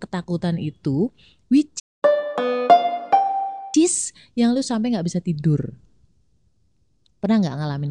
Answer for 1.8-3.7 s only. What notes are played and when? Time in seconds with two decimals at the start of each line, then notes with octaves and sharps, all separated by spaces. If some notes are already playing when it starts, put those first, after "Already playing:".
2.04 D5
2.38 B3
2.70 F5
3.12 G5